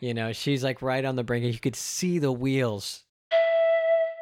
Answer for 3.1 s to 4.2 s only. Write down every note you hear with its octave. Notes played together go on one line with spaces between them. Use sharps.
E5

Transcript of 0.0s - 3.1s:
You know, she's like right on the brink, and you could see the wheels.